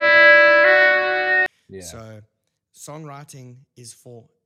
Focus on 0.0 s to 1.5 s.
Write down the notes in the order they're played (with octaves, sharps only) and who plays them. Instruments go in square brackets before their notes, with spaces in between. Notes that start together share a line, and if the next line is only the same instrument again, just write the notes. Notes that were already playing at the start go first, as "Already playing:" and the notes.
Already playing: [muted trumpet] E4 [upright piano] D5
[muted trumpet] F#4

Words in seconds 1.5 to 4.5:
Yeah. So songwriting is for